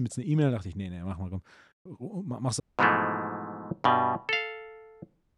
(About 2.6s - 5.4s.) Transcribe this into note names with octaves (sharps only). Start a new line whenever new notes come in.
G#2 B2 E3 F3 G#3 A3
G2 B2 G3
A4 F5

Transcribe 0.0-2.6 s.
ihm jetzt eine E-Mail. dachte ich, nee, nee, mach mal, komm. Mach- Mach's